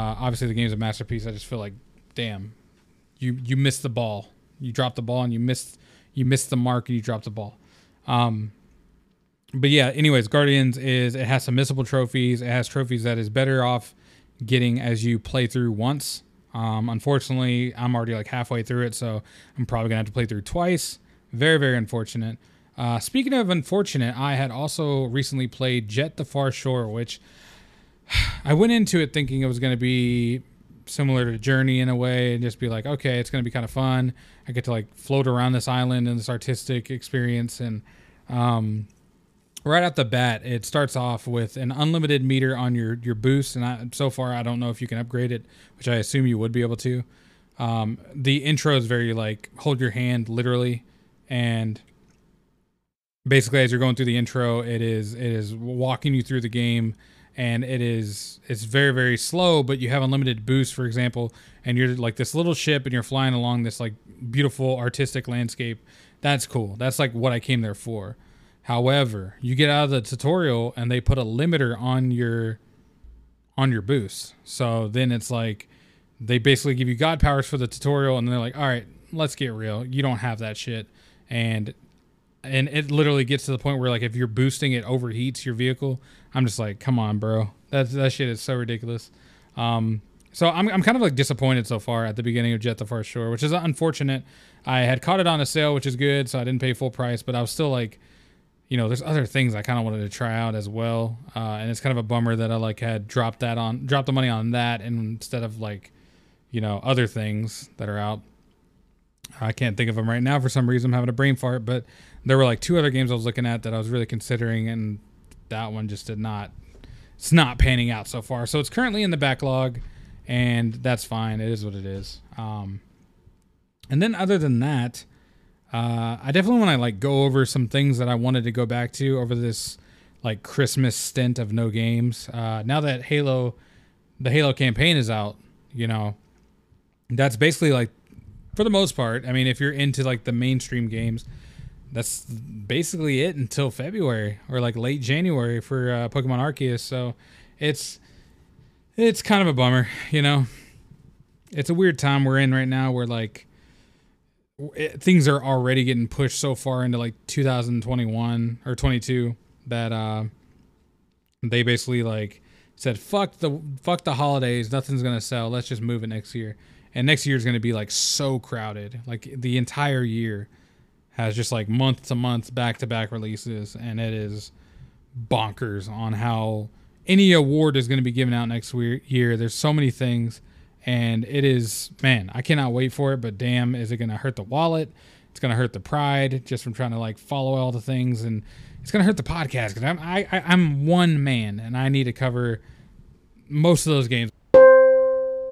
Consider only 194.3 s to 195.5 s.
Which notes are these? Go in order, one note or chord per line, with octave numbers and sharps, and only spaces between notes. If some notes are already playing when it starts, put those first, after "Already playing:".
C5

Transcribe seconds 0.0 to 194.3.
obviously the game's a masterpiece. I just feel like, damn, you you missed the ball. You dropped the ball and you missed you missed the mark and you dropped the ball. Um, but yeah, anyways, Guardians is it has some missable trophies. It has trophies that is better off getting as you play through once. Um, unfortunately, I'm already like halfway through it, so I'm probably gonna have to play through twice. Very, very unfortunate. Uh, speaking of unfortunate, I had also recently played Jet the Far Shore, which I went into it thinking it was to be similar to Journey in a way and just be like, okay, it's to be kind of fun. I get to like float around this island and this artistic experience. And um, right at the bat, it starts off with an unlimited meter on your, your boost. And I, so far, I don't know if you can upgrade it, which I assume you would be able to. Um, the intro is very like hold your hand literally. And basically as you're going through the intro it is it is walking you through the game and it is it's very very slow but you have unlimited boost for example and you're like this little ship and you're flying along this like beautiful artistic landscape that's cool that's like what i came there for however you get out of the tutorial and they put a limiter on your on your boost. So then it's like they basically give you god powers for the tutorial and they're like all right let's get real. You don't have that shit. And and it literally gets to the point where like if you're boosting it overheats your vehicle i'm just like come on bro. That that shit is so ridiculous. Um so I'm, I'm kind of like disappointed so far at the beginning of jet the far shore which is unfortunate. I had caught it on a sale which is good so i didn't pay full price but i was still like you know there's other things i kind of wanted to try out as well uh, and it's kind of a bummer that i like had dropped that on dropped the money on that instead of like you know other things that are out I can't think of them right now for some reason. I'm having a brain fart, but there were like two other games I was looking at that I was really considering, and that one just did not. It's not panning out so far. So it's currently in the backlog, and that's fine. It is what it is. Um, and then other than that, uh, I definitely want to like go over some things that I wanted to go back to over this like Christmas stint of no games. Uh, now that Halo, the Halo campaign is out, you know, that's basically like for the most part. I mean, if you're into like the mainstream games, that's basically it until February or like late January for uh, Pokemon Arceus. So it's it's kind of a bummer, you know. It's a weird time we're in right now where like it, things are already getting pushed so far into like 2021 or 22 that uh they basically like said fuck the fuck the holidays, nothing's to sell. Let's just move it next year. And next year is to be like so crowded. Like the entire year has just like month to month back to back releases and it is bonkers on how any award is going to be given out next year. There's so many things and it is man i cannot wait for it but damn is it going to hurt the wallet it's going to hurt the pride just from trying to like follow all the things and it's going to hurt the podcast because I'm, I, I, I'm one man and i need to cover most of those games.